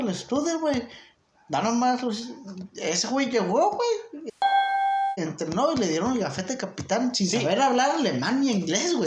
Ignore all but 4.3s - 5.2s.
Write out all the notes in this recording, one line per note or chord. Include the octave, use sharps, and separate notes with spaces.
G5